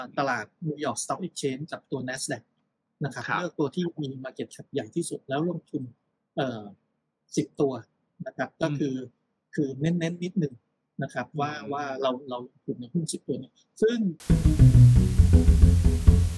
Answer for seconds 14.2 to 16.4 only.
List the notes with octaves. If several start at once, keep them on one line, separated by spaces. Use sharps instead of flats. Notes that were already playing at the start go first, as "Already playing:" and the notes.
E3
D#3
C3
B2
F#2
F2
E2
E2
F2
E2
F2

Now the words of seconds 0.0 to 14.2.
ตลาด New York Stock Exchange กับตัว NASDAQ นะครับครับเลือกตัวที่มี Market Cap ใหญ่ที่สุดแล้วลงทุน เอ่อสิบตัวนะครับ ก็คือคือเน้นๆนิดนึงนะครับ ว่าอืมว่าเราเราลงทุนในหุ้นสิบตัวเนี่ยซึ่ง